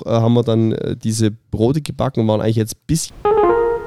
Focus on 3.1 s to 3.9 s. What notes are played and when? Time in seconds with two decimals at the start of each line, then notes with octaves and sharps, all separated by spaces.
3.25 G#4
3.31 A4
3.37 G#4
3.43 F4
3.49 A#4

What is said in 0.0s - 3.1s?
äh, haben wir dann äh, diese Brote gebacken und waren eigentlich jetzt bis